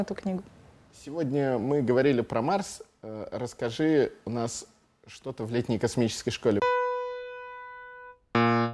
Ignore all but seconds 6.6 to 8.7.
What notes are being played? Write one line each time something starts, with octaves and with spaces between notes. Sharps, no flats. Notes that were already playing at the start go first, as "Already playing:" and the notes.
B4
A#2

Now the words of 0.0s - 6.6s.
а, эту книгу. Сегодня мы говорили про Марс. Э, расскажи, у нас что-то в летней космической школе